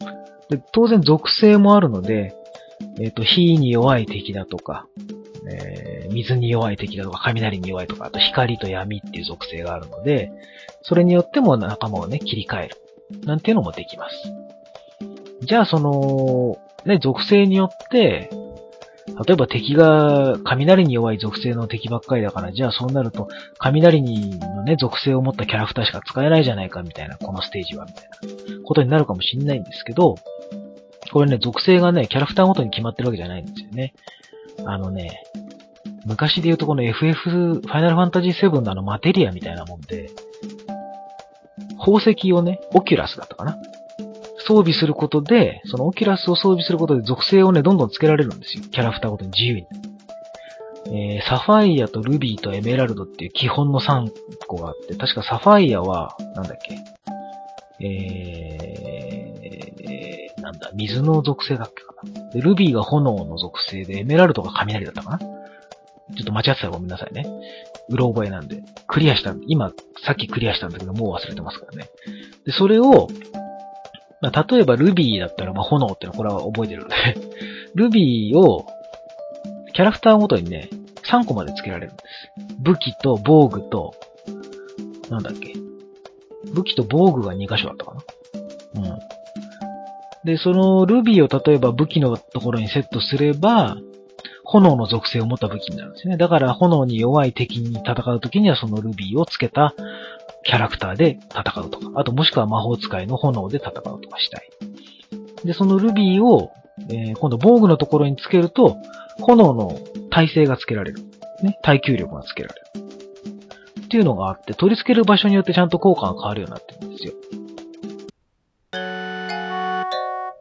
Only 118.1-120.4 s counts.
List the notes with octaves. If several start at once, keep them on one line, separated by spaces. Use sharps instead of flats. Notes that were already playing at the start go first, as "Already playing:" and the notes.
F#3 A4 C#5 F#5 G#6 G7
F5 G#5
F#4
C5 D5 D#5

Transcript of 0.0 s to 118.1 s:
で、当然属性もあるので、えっ、ー、と、火に弱い敵だとか、えー、水に弱い敵だとか、雷に弱いとか、あと光と闇っていう属性があるので、それによっても仲間をね、切り替える。なんていうのもできます。じゃあ、その、ね、属性によって、例えば敵が雷に弱い属性の敵ばっかりだから、じゃあそうなると、雷にのね、属性を持ったキャラクターしか使えないじゃないかみたいな、このステージは、みたいなことになるかもしんないんですけど、これね、属性がね、キャラクターごとに決まってるわけじゃないんですよね。あのね、昔で言うとこの FF、ファイナルファンタジー7のあのマテリアみたいなもんで、宝石をね、オキュラスだったかな？装備することで、そのオキュラスを装備することで属性をね、どんどんつけられるんですよ。キャラクターごとに自由に。えー、サファイアとルビーとエメラルドっていう基本の3 個があって、確かサファイアは、なんだっけ、えー、なんだ、水の属性だっけかな。で、ルビーが炎の属性で、エメラルドが雷だったかな。ちょっと間違ってたらごめんなさいね。うろ覚えなんで。クリアした、今、さっきクリアしたんだけど、もう忘れてますからね。で、それを、まあ、例えば Ruby だったら、まあ、炎ってのはこれは覚えてるので Ruby を、キャラクターごとにね、3個まで付けられるんです。武器と防具と、なんだっけ。武器と防具が2箇所あったかな。で、そのルビーを例えば武器のところにセットすれば、炎の属性を持った武器になるんですね。だから炎に弱い敵に戦うときにはそのルビーをつけたキャラクターで戦うとか、あともしくは魔法使いの炎で戦うとかしたい。で、そのルビーを、えー、今度防具のところにつけると、炎の耐性がつけられる。ね、耐久力がつけられる。っていうのがあって、取り付ける場所によってちゃんと効果が変わるようになってるんですよ。